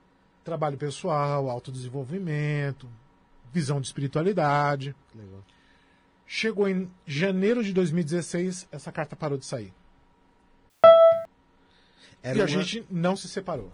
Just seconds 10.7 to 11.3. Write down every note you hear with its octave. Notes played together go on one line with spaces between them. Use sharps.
E5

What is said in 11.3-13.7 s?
Era e a gente não se separou.